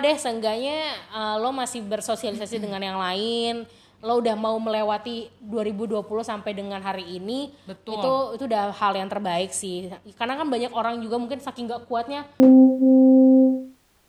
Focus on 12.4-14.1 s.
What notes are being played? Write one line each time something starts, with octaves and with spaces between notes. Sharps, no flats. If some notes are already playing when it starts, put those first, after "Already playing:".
Already playing: C4
C4